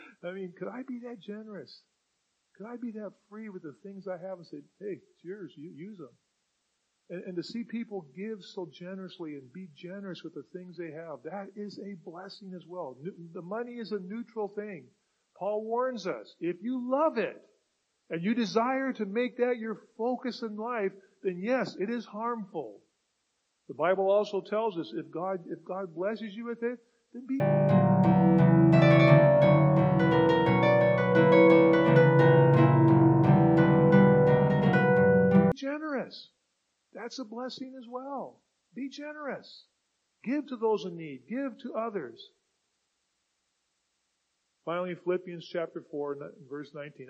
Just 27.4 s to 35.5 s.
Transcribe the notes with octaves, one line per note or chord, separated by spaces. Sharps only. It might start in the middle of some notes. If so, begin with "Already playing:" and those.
Already playing: A#1 D3 G3 D5
A#2 F#3 A#3
E2
C#3 E3
E1 E5
D5
C#5
D5
D2 D3 A#3 C#4
F#1 C#5
E2 B2
B4
B1 A#4
A#4
B2 F#3 C#4 C#5
D5
D2 C#5
B4
D3 A#3 E4 B4
C#5
D2 C#5
B4
C#3 E3 A#3 D4
B4
A#1 A#4
A#2 A#3 E4
F#1
E2 D3 G3
B1 B4
B2 G3 B4
C#2 A#4
A#4
B2 F#3 A#3 A#4
B4
G2
E3 G3